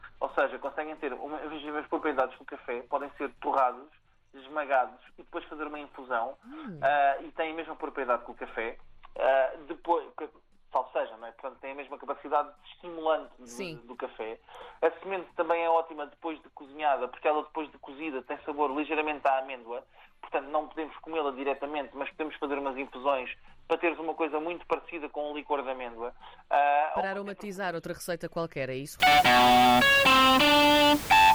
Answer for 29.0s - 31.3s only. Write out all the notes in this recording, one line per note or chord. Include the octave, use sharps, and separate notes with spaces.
D5 F#5
B2
C#5
C4
D4
G5 A5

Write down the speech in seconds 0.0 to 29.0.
ou seja, conseguem ter as mesmas propriedades que o café, podem ser torrados, esmagados e depois fazer uma infusão ah, e têm a mesma propriedade que o café. Ah, depois, tal seja, não é? Portanto, têm a mesma capacidade estimulante do, do café. A semente também é ótima depois de cozinhada, porque ela depois de cozida tem sabor ligeiramente à amêndoa. Portanto, não podemos comê-la diretamente, mas podemos fazer umas infusões para teres uma coisa muito parecida com o licor de amêndoa. Ah, Para aromatizar outra receita qualquer, é isso?